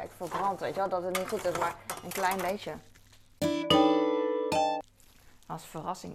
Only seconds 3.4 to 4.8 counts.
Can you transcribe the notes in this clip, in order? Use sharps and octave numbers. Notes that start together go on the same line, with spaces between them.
D4 E4
D4 D#4 A4 B4 C#5 G5
D#5 G5 A5